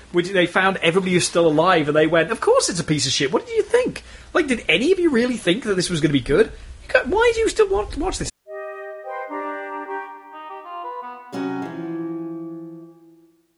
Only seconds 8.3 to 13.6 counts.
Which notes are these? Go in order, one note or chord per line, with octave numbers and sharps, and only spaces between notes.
G4 D#5
B4 C5 D#5 G5
D4 G4 A#5
G4 G5 A#5 C#6
D#4
G4
F4
B4
B3
C3 F#3 C#4 F#4
E3 F3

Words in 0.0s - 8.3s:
which they found everybody who's still alive, and they went, "Of course, it's a piece of shit." What did you think? Like, did any of you really think that this was going to be good? Why do you still want watch this?